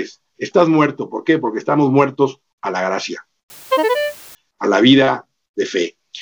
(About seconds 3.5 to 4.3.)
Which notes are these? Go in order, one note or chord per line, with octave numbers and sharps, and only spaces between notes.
C5
D#4
A4
B4
D5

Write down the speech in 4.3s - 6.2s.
a la vida de fe.